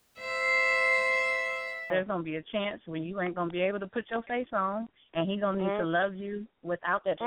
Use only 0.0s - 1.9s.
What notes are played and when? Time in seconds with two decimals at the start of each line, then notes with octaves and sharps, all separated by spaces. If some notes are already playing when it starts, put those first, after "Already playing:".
0.20 C5 E5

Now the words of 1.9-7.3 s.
there's going to be a chance when you ain't going to be able to put your face on, and he's going to need Mm. to love you without that face.